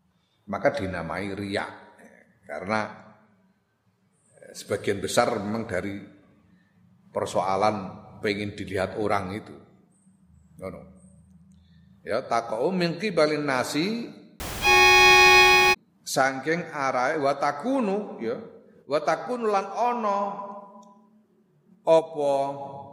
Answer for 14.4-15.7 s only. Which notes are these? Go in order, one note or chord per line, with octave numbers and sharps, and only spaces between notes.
F#4 G#5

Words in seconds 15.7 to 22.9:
sangking arai watakunu ya watakunu lan ono opo